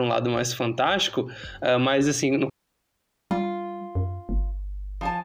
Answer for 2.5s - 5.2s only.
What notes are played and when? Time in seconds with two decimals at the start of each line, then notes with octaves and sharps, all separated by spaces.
3.31 G3 F4
3.95 F#2
4.29 G1
5.01 F3 G#5 A5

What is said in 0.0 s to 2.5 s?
um lado mais fantástico, é, mas assim, no